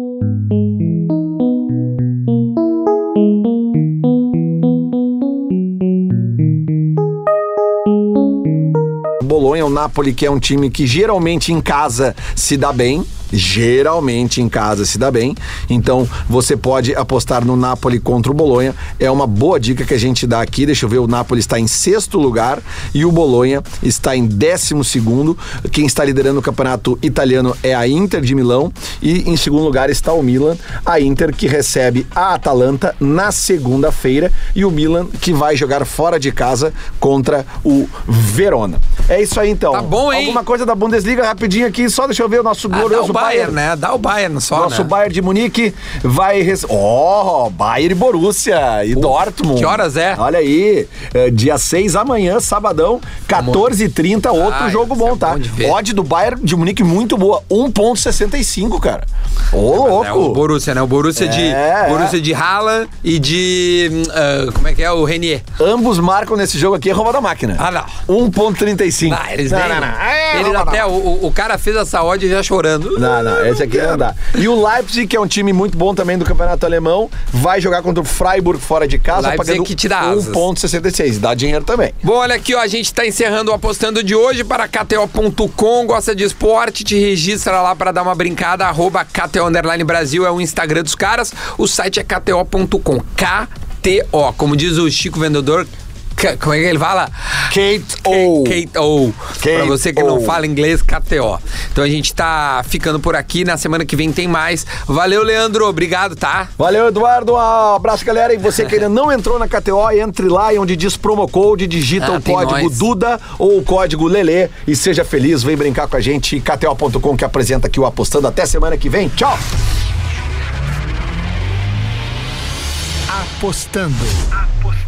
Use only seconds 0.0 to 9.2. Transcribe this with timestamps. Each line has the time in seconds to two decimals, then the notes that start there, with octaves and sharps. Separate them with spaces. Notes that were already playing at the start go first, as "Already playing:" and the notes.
Already playing: B3
0.21 G#2
0.51 G#3
0.80 E3
1.10 D#4
1.40 B3
1.69 B2
1.99 B2
2.28 A#3
2.57 E4
2.87 G#4
3.16 G#3
3.45 A#3
3.74 D#3
4.04 B3
4.34 E3
4.63 B3
4.93 B3
5.22 C#4
5.50 F#3
5.81 F#3
6.10 A#2
6.39 D#3
6.68 D#3
6.97 G#4
7.27 D#5
7.57 G#4
7.86 G#3
8.15 C#4
8.45 D#3
8.75 A#4
9.04 D#5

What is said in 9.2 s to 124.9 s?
o Bolonha. O Napoli que é um time que geralmente em casa se dá bem geralmente em casa se dá bem. Então você pode apostar no Napoli contra o Bolonha. É uma boa dica que a gente dá aqui. Deixa eu ver, o Napoli está em sexto lugar e o Bolonha está em décimo segundo. Quem está liderando o campeonato italiano é a Inter de Milão e em segundo lugar está o Milan. A Inter que recebe a Atalanta na segunda-feira e o Milan que vai jogar fora de casa contra o Verona. É isso aí então. Tá bom, hein? Alguma coisa da Bundesliga rapidinho aqui, só deixa eu ver o nosso ah, glorioso Bayern, né? Dá o Bayern só, Nosso né? Bayern de Munique vai... Rece... Ó, oh, Bayern e Borussia e Dortmund. Que horas é? Olha aí, é, dia 6 amanhã, sabadão, 14h30, outro jogo bom, é tá? Bom Odd do Bayern de Munique muito boa, 1.65, cara. Ô, oh, louco. É, o Borussia, né? O Borussia, é, de, é. Borussia de Haaland e de... Uh, como é que é? O Renier. Ambos marcam nesse jogo aqui, é rouba da máquina. Ah, não. 1.35. Não, eles não, não, não. É, eles até, o, o cara fez essa odd já chorando. Não, não, esse aqui não dá. E o Leipzig, que é um time muito bom também do campeonato alemão, vai jogar contra o Freiburg fora de casa, Leipzig pagando que te dá 1,66. Dá dinheiro também. Bom, olha aqui, ó, a gente tá encerrando o apostando de hoje para KTO.com. Gosta de esporte? Te registra lá para dar uma brincada. Arroba KTO Brasil é o Instagram dos caras. O site é KTO.com. KTO. Como diz o Chico Vendedor, como é que ele fala? Kate O. Kate O. Kate pra você que o. não fala inglês, KTO. Então a gente tá ficando por aqui. Na semana que vem tem mais. Valeu, Leandro. Obrigado, tá? Valeu, Eduardo. Um abraço, galera. E você que ainda não entrou na KTO, entre lá e onde diz promo code, digita ah, o código nós. Duda ou o código Lelê e seja feliz. Vem brincar com a gente. KTO.com que apresenta aqui o Apostando. Até semana que vem. Tchau. Apostando. Apostando.